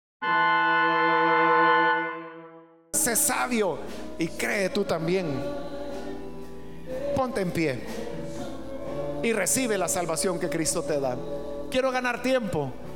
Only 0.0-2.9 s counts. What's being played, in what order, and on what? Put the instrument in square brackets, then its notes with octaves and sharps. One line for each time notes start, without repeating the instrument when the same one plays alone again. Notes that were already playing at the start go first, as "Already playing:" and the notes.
[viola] E3 [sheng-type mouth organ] A5 C6 F#6